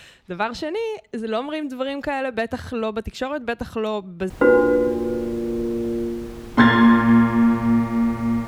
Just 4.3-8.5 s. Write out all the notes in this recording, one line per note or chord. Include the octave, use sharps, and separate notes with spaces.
A#2 D4 F#4 B4
A#2 C6 F6 G#6 A6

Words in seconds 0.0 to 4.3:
דבר שני, זה לא אומרים דברים כאלה, בטח לא בתקשורת, בטח לא